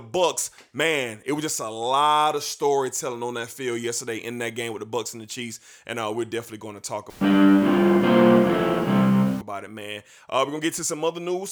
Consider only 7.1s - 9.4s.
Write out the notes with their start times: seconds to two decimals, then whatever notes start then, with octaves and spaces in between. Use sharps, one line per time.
7.21 G3 D4 G4 D5
7.62 A2 G3 C4 F4
8.03 C3 G3 A#3 F4 C5
8.45 F2 E3 A3
8.87 C3 G3 C4